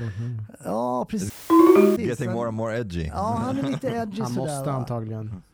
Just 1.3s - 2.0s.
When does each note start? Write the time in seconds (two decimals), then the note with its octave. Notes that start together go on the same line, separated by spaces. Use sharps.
1.50 E4
1.59 F4
1.67 F#4
1.75 G#3 G4